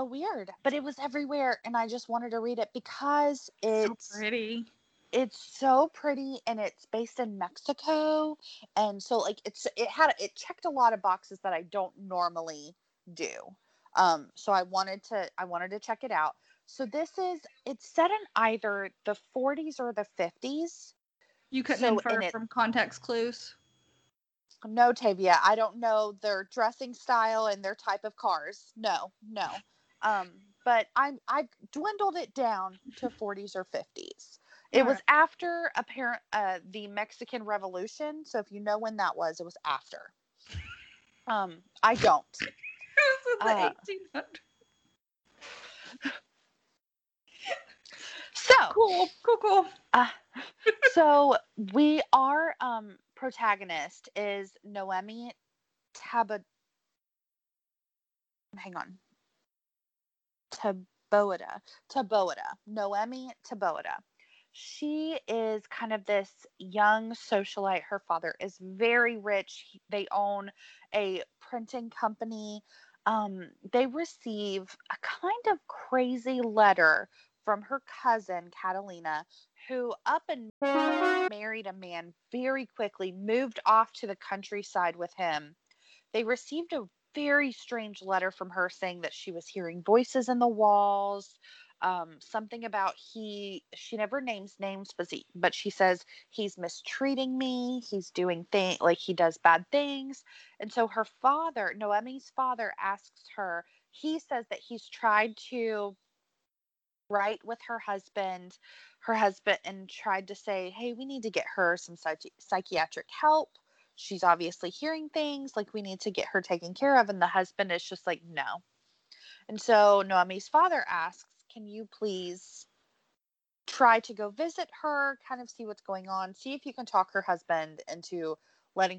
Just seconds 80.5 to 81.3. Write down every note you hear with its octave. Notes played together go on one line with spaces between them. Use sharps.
C#4
D#4
F4
F#4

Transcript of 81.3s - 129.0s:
married a man very quickly, moved off to the countryside with him. They received a very strange letter from her saying that she was hearing voices in the walls. Um, something about he she never names names but but she says he's mistreating me he's doing thing like he does bad things and so her father noemi's father asks her he says that he's tried to write with her husband her husband and tried to say hey we need to get her some psychi- psychiatric help. She's obviously hearing things like we need to get her taken care of. And the husband is just like no. And so noemi's father asks can you please try to go visit her kind of see what's going on see if you can talk her husband into letting